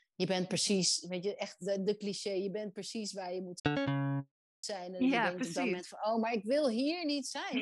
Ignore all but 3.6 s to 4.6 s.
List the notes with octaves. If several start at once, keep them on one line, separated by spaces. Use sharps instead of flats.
D3
C#4
C#3